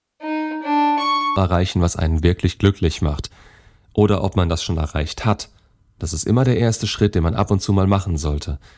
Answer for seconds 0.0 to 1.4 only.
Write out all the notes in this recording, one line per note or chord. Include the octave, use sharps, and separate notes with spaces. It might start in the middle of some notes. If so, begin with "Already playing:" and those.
D#4
D4
C#6